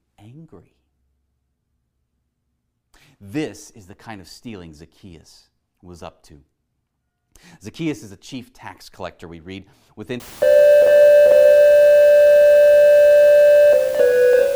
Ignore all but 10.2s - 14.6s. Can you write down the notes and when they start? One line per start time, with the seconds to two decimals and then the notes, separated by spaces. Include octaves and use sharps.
10.42 C5 D5
10.86 C5 D5
11.31 C5 D5
13.95 D5
13.99 B4 C#5
14.33 C5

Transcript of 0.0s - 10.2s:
angry. This is the kind of stealing Zacchaeus was up to. Zacchaeus is a chief tax collector, we read. Within